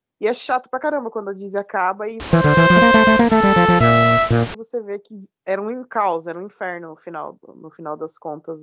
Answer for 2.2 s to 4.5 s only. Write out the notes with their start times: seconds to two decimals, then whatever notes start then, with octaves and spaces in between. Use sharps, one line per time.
2.32 E3 C5
2.44 D3
2.57 E3
2.70 F3
2.76 A3
2.82 A#3
2.94 A3
3.07 A3
3.19 A#3
3.31 A3 A4
3.43 G3
3.56 F3
3.68 F3
3.80 A#2 E5
4.30 A#2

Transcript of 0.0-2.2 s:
E é chato pra caramba quando a Disney acaba e